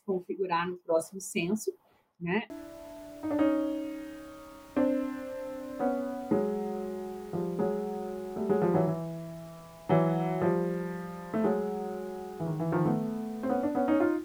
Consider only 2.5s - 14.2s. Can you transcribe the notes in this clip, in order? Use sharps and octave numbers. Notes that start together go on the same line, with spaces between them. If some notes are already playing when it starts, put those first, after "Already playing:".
Already playing: D4 E4
D#4
D4
C#4 D#4
C4 D4
B3 C#4
F#3 G#3
F3 G3
F#3 G#3
G3 A3
F#3 G#3
F3 G3
E3 F#3
E3
E3 F#3
F3 G3
A3
F#3 G#3
E3
D#3
E3
D#3 F3
A3 B3
C4
B3 C#4
D4
B3 C#4
C#4 D#4
D#4 F4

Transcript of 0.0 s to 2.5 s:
configurar no próximo censo, né,